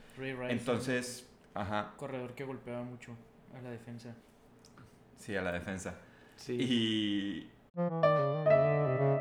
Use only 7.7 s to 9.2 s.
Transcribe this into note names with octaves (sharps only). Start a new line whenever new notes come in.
F3
E3
D#3 D5
C#3
D#3
D3 D#5
C#3 E5
D3
C3
C#3